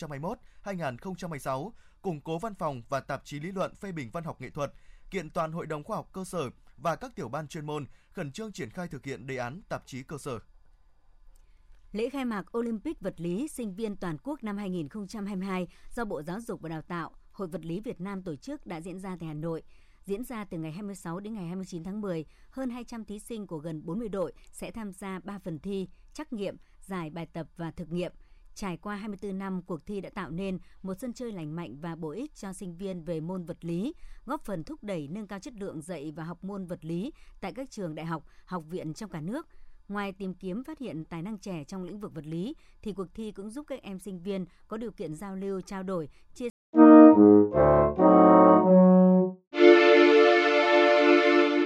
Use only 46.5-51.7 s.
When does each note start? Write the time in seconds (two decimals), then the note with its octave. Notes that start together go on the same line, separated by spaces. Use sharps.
46.76 A#3 D#4
47.14 G#2
47.53 D2 A2 A3 C5
47.99 A2 F#3 C4 D#4 F#4
48.64 F#3
49.51 D4 F4 A4